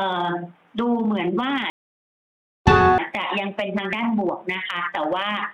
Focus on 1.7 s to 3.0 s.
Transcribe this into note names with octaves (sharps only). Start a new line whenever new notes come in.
F2 B3 F#4 G#4 A5